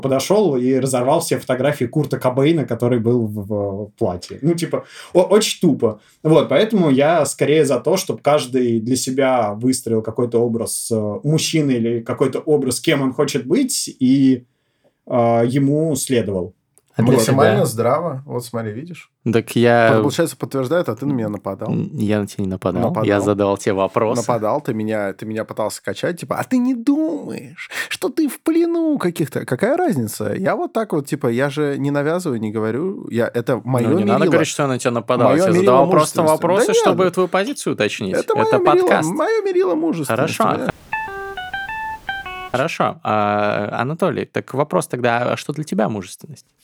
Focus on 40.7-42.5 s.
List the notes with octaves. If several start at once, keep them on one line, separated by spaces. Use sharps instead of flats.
A5
G4
F#5
G5
A5
G5
F#4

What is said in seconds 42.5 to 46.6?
хорошо. А, Анатолий, так вопрос тогда, а что для тебя мужественность?